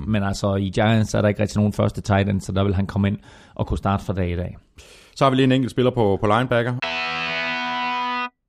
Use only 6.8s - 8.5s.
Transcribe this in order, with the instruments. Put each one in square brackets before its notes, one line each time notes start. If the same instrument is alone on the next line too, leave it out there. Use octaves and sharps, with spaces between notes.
[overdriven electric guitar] B3 E5